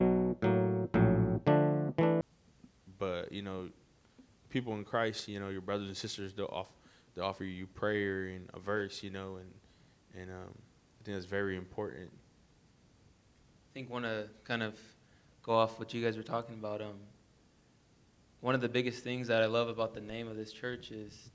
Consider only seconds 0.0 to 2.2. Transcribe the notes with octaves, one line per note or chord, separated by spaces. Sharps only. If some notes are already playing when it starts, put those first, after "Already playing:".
Already playing: B1 B2 F#3
A2 F#3 A#3
A#1 A2 F#3
D3 F3 A3 D4
E3 A3 D4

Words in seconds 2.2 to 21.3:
but you know, people in Christ, you know, your brothers and sisters, they'll off they offer you prayer and a verse, you know, and and um, I think that's very important. I think want to kind of go off what you guys were talking about. Um, one of the biggest things that I love about the name of this church is